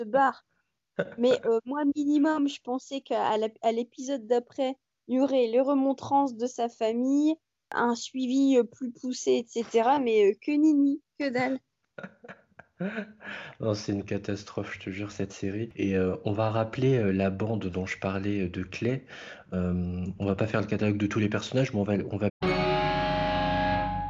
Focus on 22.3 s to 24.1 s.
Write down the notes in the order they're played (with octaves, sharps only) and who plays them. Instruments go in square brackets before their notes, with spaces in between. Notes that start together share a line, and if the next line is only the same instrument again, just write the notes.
[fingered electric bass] G1 D3 D#3 [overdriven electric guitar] F#2 D#5 [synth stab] F#3 C#7 [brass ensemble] G#5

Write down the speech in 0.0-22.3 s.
barre. Mais euh, moi, minimum, je pensais qu'à l'épisode d'après, il y aurait les remontrances de sa famille, un suivi euh, plus poussé, etc. Mais euh, que nini, que dalle. c'est une catastrophe, je te jure, cette série. Et euh, on va rappeler la bande dont je parlais de Clay. on va pas faire le catalogue de tous les personnages, mais on va, on va